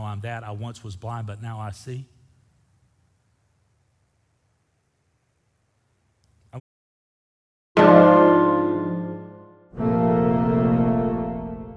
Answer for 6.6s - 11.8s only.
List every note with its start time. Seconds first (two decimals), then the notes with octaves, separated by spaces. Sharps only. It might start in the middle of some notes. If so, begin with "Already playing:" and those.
7.77 G#2 F3 D4 F4
9.75 F1 A#1 F2 C3 A3 A#3